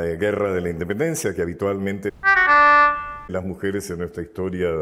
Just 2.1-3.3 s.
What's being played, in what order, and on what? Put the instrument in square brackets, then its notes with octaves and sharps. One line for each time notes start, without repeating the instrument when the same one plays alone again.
[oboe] G4
F#4
D4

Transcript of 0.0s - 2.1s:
guerra de la independencia, que habitualmente